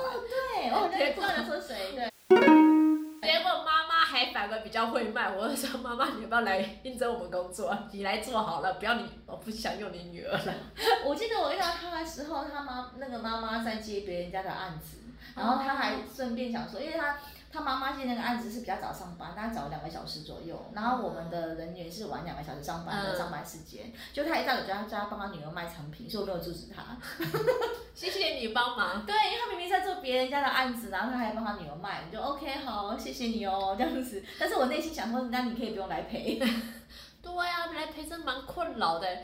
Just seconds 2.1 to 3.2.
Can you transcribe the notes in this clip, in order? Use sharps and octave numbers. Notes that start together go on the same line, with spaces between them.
F#4
A#4
C#5
D#4